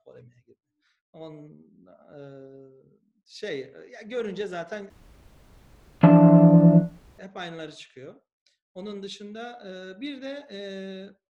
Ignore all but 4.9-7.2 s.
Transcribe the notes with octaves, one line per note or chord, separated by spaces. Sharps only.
E3 F3 D4 E5 A5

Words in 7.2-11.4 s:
hep aynıları çıkıyor. Onun dışında e, bir de e,